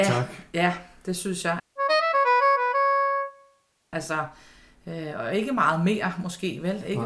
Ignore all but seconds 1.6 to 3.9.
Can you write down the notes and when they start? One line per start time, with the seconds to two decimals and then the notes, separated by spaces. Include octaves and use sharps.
1.78 C#5
1.89 D#5
2.02 E5
2.13 C#5
2.25 B4
2.41 C#5
2.57 B4
2.74 C#5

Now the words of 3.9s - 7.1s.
Altså, øh, og ikke meget mere måske, vel? Ikke Nej.